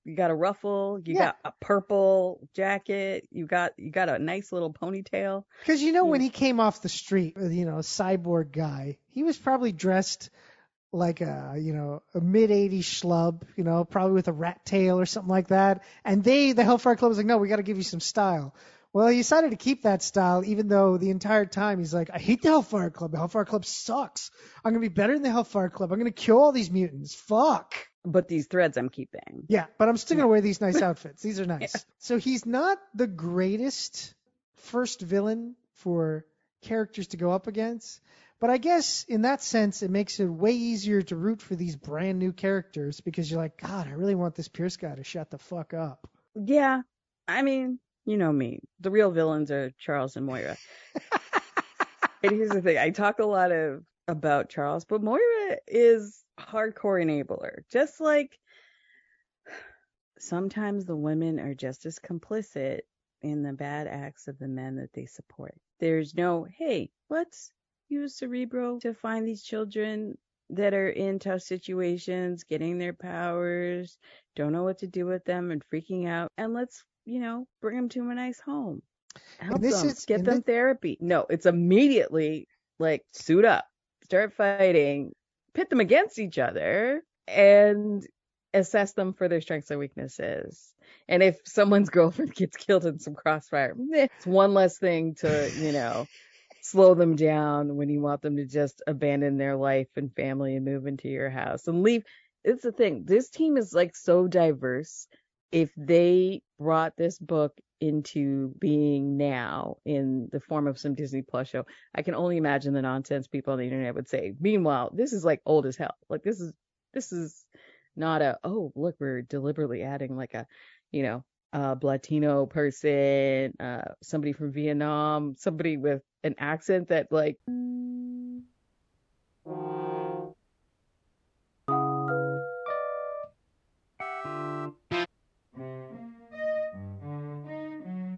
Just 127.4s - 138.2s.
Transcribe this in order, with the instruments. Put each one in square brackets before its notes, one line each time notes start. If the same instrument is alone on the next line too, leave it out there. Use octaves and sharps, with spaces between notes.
[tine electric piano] B3
[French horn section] D#3 F3 F#4
[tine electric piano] C#3 E4 [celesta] F#5 D#6
[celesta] B4 F5 F6
[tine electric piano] D5 D#5 D6
[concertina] G4 E5 [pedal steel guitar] F#5
[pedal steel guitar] D3 F4
[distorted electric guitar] F3 [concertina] E4 [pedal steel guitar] F4
[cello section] C3
A#3
D#5
G2
D3
D#4
F#3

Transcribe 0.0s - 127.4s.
You got a ruffle. You Yeah. got a purple jacket. You got you got a nice little ponytail. Because you know when Mm. he came off the street, you know, a cyborg guy, he was probably dressed like a, you know, a mid 80s schlub, you know, probably with a rat tail or something like that. And they, the Hellfire Club was like, no, we got to give you some style. Well, he decided to keep that style, even though the entire time he's like, I hate the Hellfire Club. The Hellfire Club sucks. I'm going to be better than the Hellfire Club. I'm going to kill all these mutants. Fuck. But these threads I'm keeping. Yeah, but I'm still gonna wear these nice outfits. These are nice. So he's not the greatest first villain for characters to go up against, but I guess in that sense it makes it way easier to root for these brand new characters because you're like, God, I really want this Pierce guy to shut the fuck up. Yeah. I mean, you know me. The real villains are Charles and Moira. and here's the thing. I talk a lot of about Charles, but Moira is hardcore enabler. Just like sometimes the women are just as complicit in the bad acts of the men that they support. There's no, hey, let's use Cerebro to find these children that are in tough situations, getting their powers, don't know what to do with them and freaking out. And let's, you know, bring them to a nice home. Help this them, is- get them thi- therapy. No, it's immediately like suit up, start fighting, pit them against each other and assess them for their strengths and weaknesses. And if someone's girlfriend gets killed in some crossfire, it's one less thing to, you know, slow them down when you want them to just abandon their life and family and move into your house and leave. It's the thing. This team is like so diverse. If they brought this book into being now in the form of some Disney Plus show, I can only imagine the nonsense people on the internet would say. Meanwhile, this is like old as hell. Like this is this is not a oh look we're deliberately adding like a you know a Latino person, uh, somebody from Vietnam, somebody with an accent that like